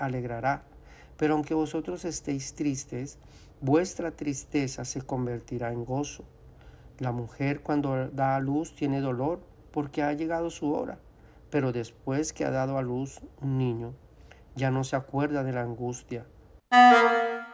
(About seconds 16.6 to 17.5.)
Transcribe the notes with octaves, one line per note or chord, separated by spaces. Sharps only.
B3
A#3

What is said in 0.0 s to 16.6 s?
alegrará. Pero aunque vosotros estéis tristes, vuestra tristeza se convertirá en gozo. La mujer cuando da a luz tiene dolor porque ha llegado su hora, pero después que ha dado a luz un niño, ya no se acuerda de la angustia,